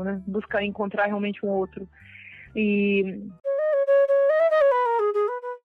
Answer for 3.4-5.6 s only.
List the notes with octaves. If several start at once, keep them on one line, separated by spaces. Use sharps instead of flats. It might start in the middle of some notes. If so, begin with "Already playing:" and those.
C#5
D#5
C#5
C#5
C#5
D#5
E5
D#5
C#5
B4
A#4
G#4
G#4
B4
B4